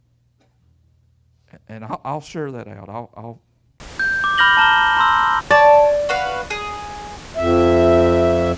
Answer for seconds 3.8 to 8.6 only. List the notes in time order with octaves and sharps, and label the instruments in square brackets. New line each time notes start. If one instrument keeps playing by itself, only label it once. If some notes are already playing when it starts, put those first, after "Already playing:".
[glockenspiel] G6
D6
B5 F6 G6 A#6 F#7 G7
A5 A#5 F6 G7
A#5 C6 E6
[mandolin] C#5 A5 [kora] D5
[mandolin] F#4 B4 F5
G#4
[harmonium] F2 E5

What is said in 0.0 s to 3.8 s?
And I'll, I'll share that out. I'll, I'll,